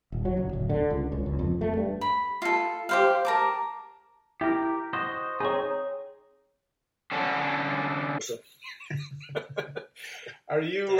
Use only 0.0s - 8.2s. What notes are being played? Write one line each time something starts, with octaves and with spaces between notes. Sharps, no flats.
D#1
F#3
F#1
D1
D3
C#2
C#2
C#2
F2
A3
G2
B5
F4 A4
G4 C5 F5
A#4 A5 D6
E4 G4 A#4
F#4 C5 D#5
C4 D#4 G#4 C#5
D3 C#4 A4